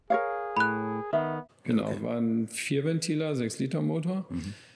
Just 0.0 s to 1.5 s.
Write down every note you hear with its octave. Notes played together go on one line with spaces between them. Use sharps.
G#4 A#4 C#5 F5
A2 B5 F#6
D#3 B3 E5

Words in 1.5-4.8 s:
Genau, okay. war ein Vierventiler, 6 Liter Motor. Mhm.